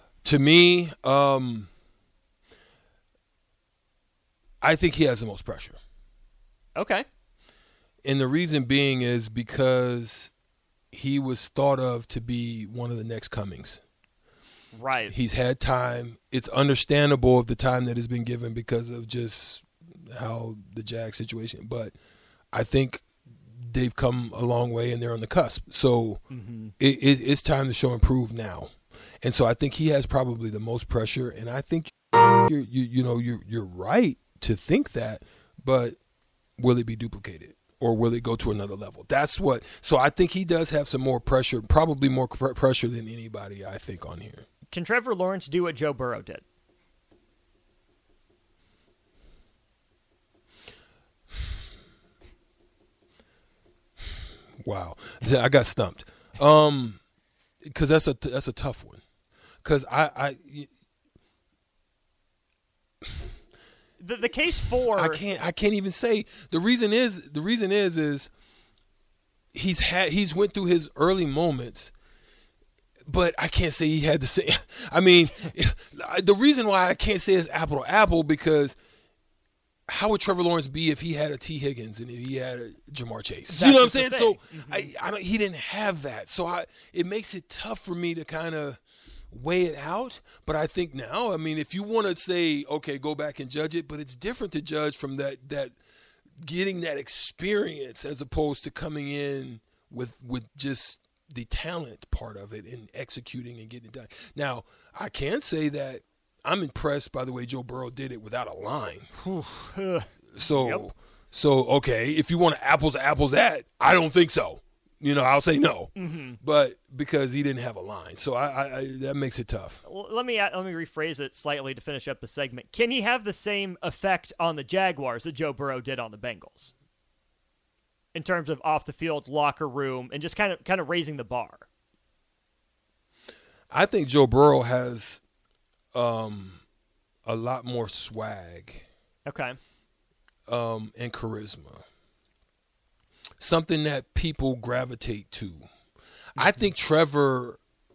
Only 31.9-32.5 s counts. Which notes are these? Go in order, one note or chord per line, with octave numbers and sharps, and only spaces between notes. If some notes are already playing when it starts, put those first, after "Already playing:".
A#2 G3 A#3 A#4